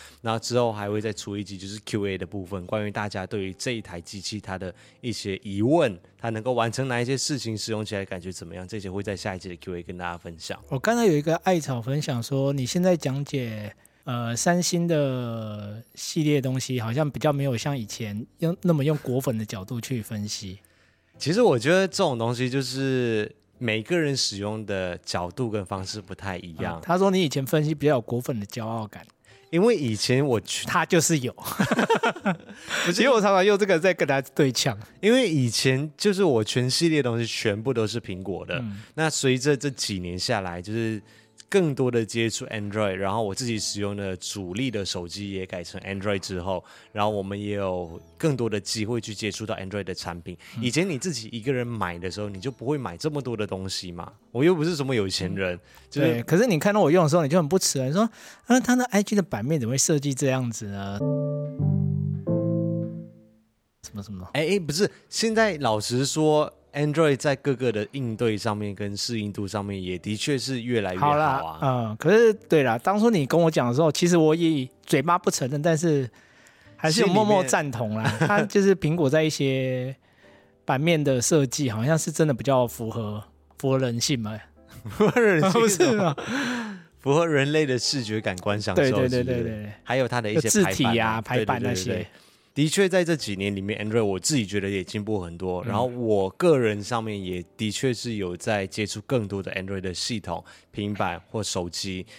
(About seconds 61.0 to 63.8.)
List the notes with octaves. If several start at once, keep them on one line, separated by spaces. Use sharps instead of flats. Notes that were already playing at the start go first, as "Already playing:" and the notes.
Already playing: D3 C4 A4 D5
G2 D3 G3
A2 E3 A3 E4 C5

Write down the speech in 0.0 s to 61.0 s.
然后之后还会再出一集，就是 QA 的部分，关于大家对于这一台机器它的一些疑问，它能够完成哪一些事情，使用起来感觉怎么样，这些会在下一集的 QA 跟大家分享。我刚才有一个艾草分享说，你现在讲解呃三星的系列东西，好像比较没有像以前用那么用果粉的角度去分析。其实我觉得这种东西就是。每个人使用的角度跟方式不太一样。嗯，他说你以前分析比较有果粉的骄傲感，因为以前我去他就是有，其实我常常用这个在跟他对呛。因为以前就是我全系列的东西全部都是苹果的，嗯，那随着这几年下来，就是。更多的接触 Android，然后我自己使用的主力的手机也改成 Android 之后，然后我们也有更多的机会去接触到 Android 的产品。以前你自己一个人买的时候，你就不会买这么多的东西嘛。我又不是什么有钱人，嗯、就是对。可是你看到我用的时候，你就很不齿你说，啊，他的 IG 的版面怎么会设计这样子呢？